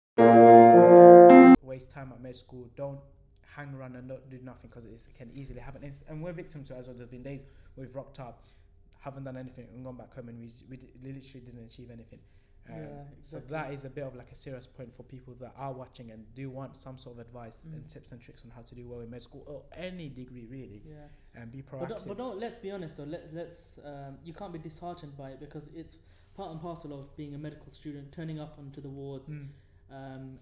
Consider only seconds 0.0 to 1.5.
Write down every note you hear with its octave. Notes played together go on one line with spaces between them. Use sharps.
A#2 A#3
F4
F3
C4